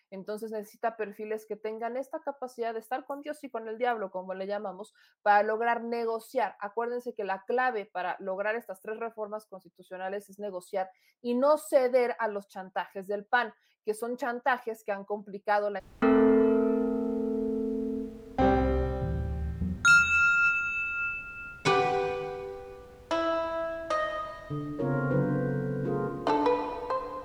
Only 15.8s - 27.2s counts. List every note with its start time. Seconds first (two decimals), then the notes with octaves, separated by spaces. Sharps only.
16.02 A3 C4 A4 A#4
18.38 C2 A2 G3 C4
19.01 D2 A2 E3
19.61 E2 F#3 B3
19.85 F6 E7
21.65 G4 B4 F#5
23.11 E4
23.90 D#5
24.50 D3
24.79 C#3 B3 C4 F4 A#4 C#5
25.10 D3 F#3 F4 B4 C5
25.84 A3 C#4 F4 G#4 A#4
26.27 D4 D#4 A4
26.46 B4
26.90 C5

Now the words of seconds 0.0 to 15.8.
Entonces necesita perfiles que tengan esta capacidad de estar con Dios y con el diablo, como le llamamos, para lograr negociar. Acuérdense que la clave para lograr estas tres reformas constitucionales es negociar y no ceder a los chantajes del PAN, que son chantajes que han complicado la